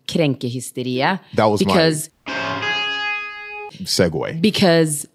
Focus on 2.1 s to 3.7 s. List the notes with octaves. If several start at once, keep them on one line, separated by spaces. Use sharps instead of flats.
C#3 C5
G#4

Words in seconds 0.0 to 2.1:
kränkehysteria. That was because